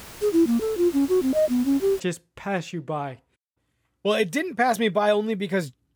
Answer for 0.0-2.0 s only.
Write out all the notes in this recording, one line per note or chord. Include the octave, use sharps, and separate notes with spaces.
G#4
E4
A#3
A4
F4
C#4
F#4
C4
D#5
B3
C#4
G4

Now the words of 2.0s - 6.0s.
just pass you by? Well, it didn't pass me by only because